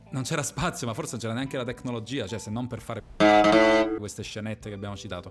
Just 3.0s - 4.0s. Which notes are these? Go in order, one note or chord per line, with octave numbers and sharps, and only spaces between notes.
G#2
G#2
A2